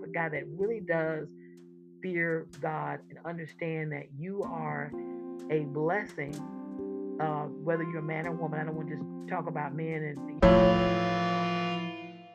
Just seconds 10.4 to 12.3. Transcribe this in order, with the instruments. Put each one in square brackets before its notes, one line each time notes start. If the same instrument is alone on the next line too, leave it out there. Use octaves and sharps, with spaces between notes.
[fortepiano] A2 [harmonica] E3 F4 [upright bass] F3 [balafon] C#5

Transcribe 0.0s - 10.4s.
a guy that really does fear God and understand that you are a blessing, uh, whether you're a man or woman. I don't want to just talk about men and